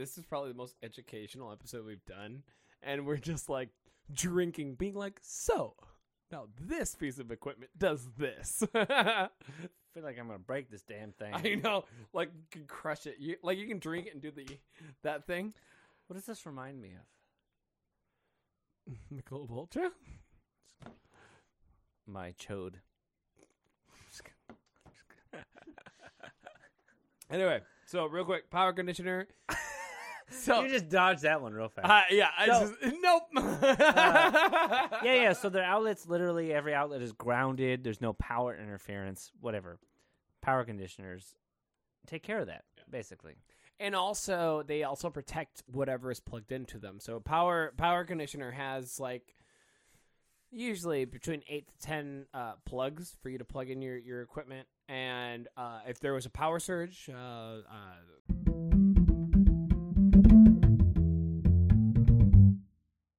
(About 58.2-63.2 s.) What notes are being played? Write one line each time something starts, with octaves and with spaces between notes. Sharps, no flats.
F3
E3
G3
F3
E3
G3
E3
F3
G3
G3
A#3
A3
F3
A2
F2
E2
F2
A2
A#2
A#2
G2
G2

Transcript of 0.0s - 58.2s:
This is probably the most educational episode we've done, and we're just like drinking, being like, so now this piece of equipment does this. I feel like I'm gonna break this damn thing. I know, like you can crush it. You like you can drink it and do the that thing. What does this remind me of? Michelob Ultra. My chode. Anyway, so real quick, power conditioner. So you just dodged that one real fast. uh, yeah, I So- just, nope. yeah, yeah. So their outlets, literally every outlet is grounded. There's no power interference. Whatever. Power conditioners take care of that, basically. and also they also protect whatever is plugged into them. So power power conditioner has like usually between eight to ten uh, plugs for you to plug in your your equipment. And uh, if there was a power surge, uh, uh,